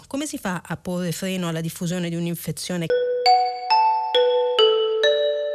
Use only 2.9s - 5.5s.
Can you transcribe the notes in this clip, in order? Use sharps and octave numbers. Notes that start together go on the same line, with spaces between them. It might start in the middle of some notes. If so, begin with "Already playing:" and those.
Already playing: B4
F#5
A5
B4
A4
D5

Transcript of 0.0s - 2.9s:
come si fa a porre freno alla diffusione di un'infezione